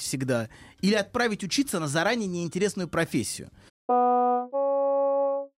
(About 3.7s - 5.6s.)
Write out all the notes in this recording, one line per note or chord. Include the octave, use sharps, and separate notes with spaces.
B3
C#4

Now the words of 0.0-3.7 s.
всегда. Или отправить учиться на заранее неинтересную профессию.